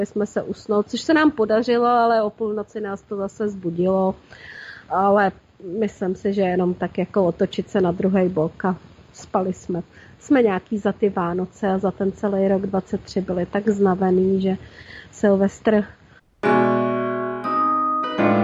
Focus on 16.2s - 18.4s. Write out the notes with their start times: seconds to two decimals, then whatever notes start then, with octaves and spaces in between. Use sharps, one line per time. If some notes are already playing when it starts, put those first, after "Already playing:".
16.43 B2 G#3 F#4 D5 E5 C#6
17.44 C4 D#4 D#6
18.03 D#4 B4
18.18 A2 G#3 D4 E4 F4 G5